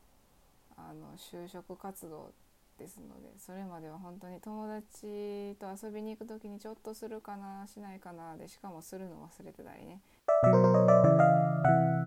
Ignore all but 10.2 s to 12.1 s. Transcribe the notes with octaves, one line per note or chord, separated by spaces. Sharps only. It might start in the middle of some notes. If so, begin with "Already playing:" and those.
D5 E5
B2 F#3 D5 E5
A#4 C5
A#4 C5
C#5 D#5
D5 E5
C#3 E3 D5 E5
D#5 F5
C3 E3 E5 F#5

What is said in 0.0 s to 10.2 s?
あの就職活動ですのでそれまでは本当に友達と遊びに行く時にちょっとするかなしないかなでしかもするの忘れてたりね